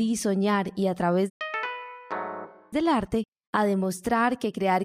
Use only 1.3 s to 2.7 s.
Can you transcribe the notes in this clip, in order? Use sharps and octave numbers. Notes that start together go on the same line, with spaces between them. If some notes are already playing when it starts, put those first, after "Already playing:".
D#5
A4
B4
G#2 F#3 A3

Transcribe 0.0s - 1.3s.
diseñar y a través